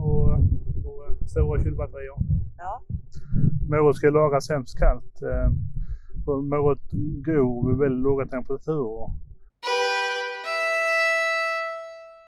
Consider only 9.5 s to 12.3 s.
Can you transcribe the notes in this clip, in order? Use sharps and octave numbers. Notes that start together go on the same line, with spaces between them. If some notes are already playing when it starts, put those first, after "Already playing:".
G4 B4
E5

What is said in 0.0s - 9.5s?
och, och stora kylbatterier. Ja. Morot ska lagras hemskt kallt. Eh, för morot gror vid väldigt låga temperaturer.